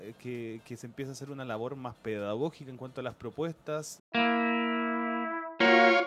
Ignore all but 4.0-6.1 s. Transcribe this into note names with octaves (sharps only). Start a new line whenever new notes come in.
A#3 E4
A#3 F4 F#4 C#5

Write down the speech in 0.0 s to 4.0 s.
que, que se empiece a hacer una labor más pedagógica en cuanto a las propuestas,